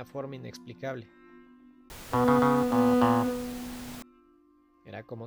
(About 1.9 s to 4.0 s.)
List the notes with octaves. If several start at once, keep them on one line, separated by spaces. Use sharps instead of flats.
B2 B3
C#3
C#3
A#2 B3
A#2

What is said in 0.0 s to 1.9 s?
forma inexplicable.